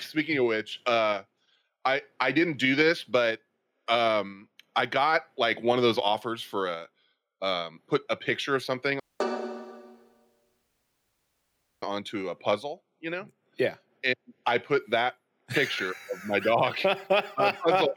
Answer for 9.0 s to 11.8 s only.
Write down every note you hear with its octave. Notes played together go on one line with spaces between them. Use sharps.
A#3 F#4 D5